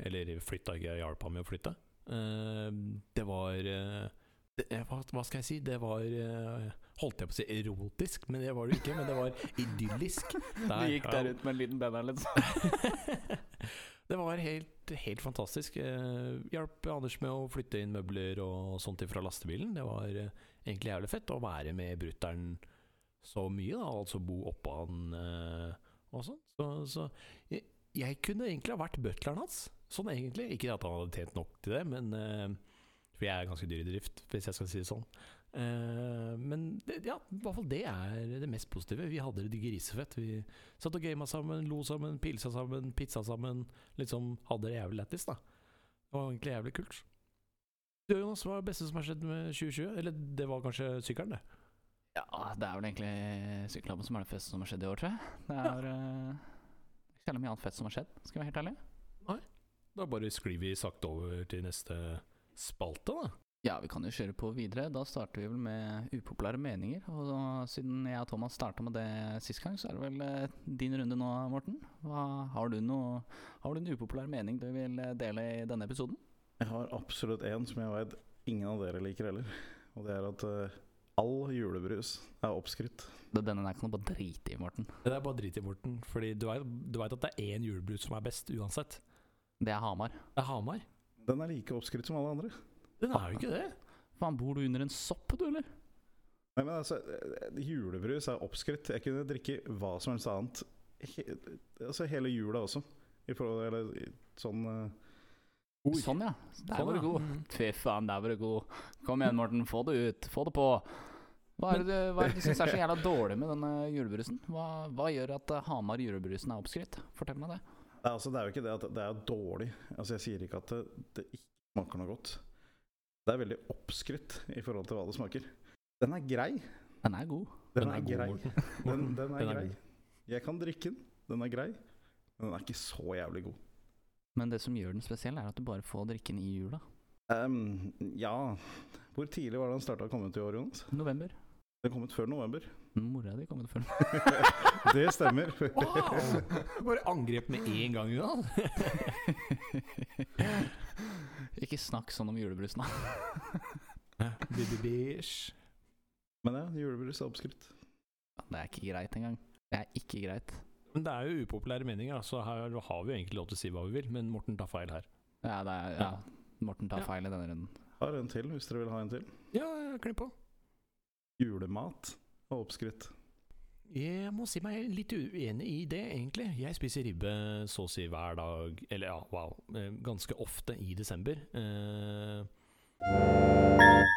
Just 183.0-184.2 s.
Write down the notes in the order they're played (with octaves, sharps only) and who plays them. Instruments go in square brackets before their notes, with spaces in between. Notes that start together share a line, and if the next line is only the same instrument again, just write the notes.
[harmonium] D2 G2 F5
[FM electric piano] A#5 G#6 A6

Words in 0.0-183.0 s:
Eller flytta ikke, jeg hjalp ham med å flytte. Det var det, hva, skal jeg si? Det var Holdt jeg på å si erotisk, men det var det ikke. Men det var idyllisk. Der, ja. ut med en liten banner, liksom. det var helt, helt fantastisk. Eh, Hjalp Anders med å flytte inn møbler og sånt fra lastebilen. Det var eh, egentlig jævlig fett å være med brutter'n så mye, da. Altså bo oppå han eh, og sånn. Så, så jeg, jeg kunne egentlig ha vært butleren hans. Sånn egentlig. Ikke at han hadde tjent nok til det, men eh, For jeg er ganske dyr i drift, hvis jeg skal si det sånn. Eh, men det, ja, i hvert fall det er det mest positive. Vi hadde det grisefett. Vi satt og gama sammen, lo sammen, pilsa sammen, pizza sammen. Liksom hadde det jævlig lættis, da. Det var egentlig jævlig kult. Du Jonas, hva er det beste som har skjedd med 2020? Eller det var kanskje sykkelen, det. Ja, det er vel egentlig sykkelklubben som er det beste som har skjedd i år, tror jeg. Det Ja. er eh, ikke så mye annet fett som har skjedd, skal jeg være helt ærlig. Nei. Da bare sklir vi sakte over til neste spalte, da. Ja, vi kan jo kjøre på videre. Da starter vi vel med upopulære meninger. Og da, siden jeg og Thomas starta med det sist gang, så er det vel eh, din runde nå, Morten. Hva, har, du noe, har du en upopulær mening du vil eh, dele i denne episoden? Jeg har absolutt én som jeg vet ingen av dere liker heller. Og det er at uh, all julebrus er oppskrytt. Det, denne der kan du bare drite i, Morten. Det er bare drit i, Morten. Fordi du vet, at det er én julebrus som er best, uansett. Det er Hamar. Det er Hamar. Den er like oppskrytt som alle andre. Den er jo ikke det. Faen, bor du under en sopp, du, eller? Nei, men altså, eh, Julebrus er oppskrytt. Jeg kunne drikke hva som helst annet. He, altså hele jula også. I forhold Eller i- sånn eh, Sånn, ja. Der Sånn, var du ja. god. Mm. Fy faen, der var du god. Kom igjen, Morten. Få det ut. Få det på. Hva er det du, hva er det du syns er så jævla dårlig med denne julebrusen? Hva, hva gjør at eh, Hamar julebrusen er oppskrytt? Fortell meg det. det, er, altså, det er jo ikke det at det er dårlig. Altså Jeg sier ikke at det, det ikke smaker noe godt. Det er veldig oppskrytt i forhold til hva det smaker. Den er grei. Den er god. Den, Den er, er god, grei. Den, den er den grei. Er Jeg kan drikke den. Den er grei. Men den er ikke så jævlig god. Men det som gjør den spesiell, er at du bare får drikke den i jula. Um, ja Hvor tidlig var det den starta å komme ut i år, Jonas? November. Den kom ut før november. Mora di kom ut før. det stemmer. Wow! Bare angrep med en gang, Jonas. Ikke snakk sånn om julebrusen, da. Men ja, julebrus er oppskrytt. Det er ikke greit engang. Det er ikke greit. Men det er jo upopulære meninger, så her har vi jo egentlig lov til å si hva vi vil. Men Morten tar feil her. Ja, det er, ja. Morten tar Ja. feil i denne runden. Har en til, hvis dere vil ha en til. Ja, klipp på. Julemat er oppskrytt. Jeg må si meg litt uenig i det, egentlig. Jeg spiser ribbe så å si hver dag, eller ja, wow, eh, ganske ofte i desember. Eh,